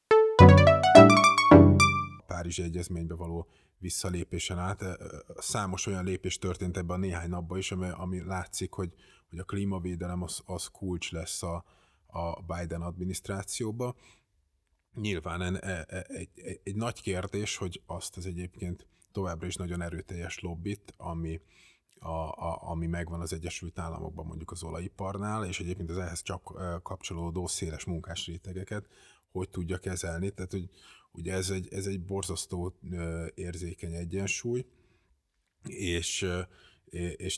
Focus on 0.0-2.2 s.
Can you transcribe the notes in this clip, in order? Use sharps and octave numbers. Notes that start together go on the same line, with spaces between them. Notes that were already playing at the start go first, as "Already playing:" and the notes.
A4
F#2 D3 F#3 B3 B4
C#5
D5
E5
F#5
A2 G3 D4 E5
D6
C#6
D6
C#6
F#2 C#3 E3 G3 D4
D6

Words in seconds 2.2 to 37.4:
Párizsi Egyezménybe való visszalépésen át. Számos olyan lépés történt ebben a néhány napban is, ami, ami látszik, hogy, hogy a klímavédelem az, az kulcs lesz a, a Biden adminisztrációba. Nyilván egy, egy, egy, egy nagy kérdés, hogy azt az egyébként továbbra is nagyon erőteljes lobbit, ami, a, a, ami megvan az Egyesült Államokban mondjuk az olajiparnál, és egyébként az ehhez csak kapcsolódó széles munkás rétegeket, hogy tudja kezelni. Tehát, hogy ugye ez egy, ez egy borzasztó érzékeny egyensúly, és, és